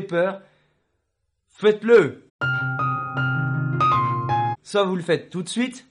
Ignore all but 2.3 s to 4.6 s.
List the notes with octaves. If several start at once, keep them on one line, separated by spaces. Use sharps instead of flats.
C3 F6
C3
C3 D#6
C3
C3 F6
D#3
D#3
F4
D#6
A#2 C6
F4
A#2 G#5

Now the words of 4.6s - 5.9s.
Soit vous le faites tout de suite,